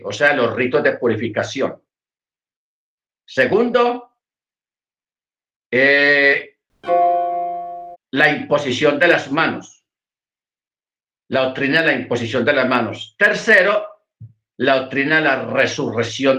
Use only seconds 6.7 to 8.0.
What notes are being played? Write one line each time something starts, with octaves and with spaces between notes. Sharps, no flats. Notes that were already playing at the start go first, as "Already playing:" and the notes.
F3 F#4 F#5 G5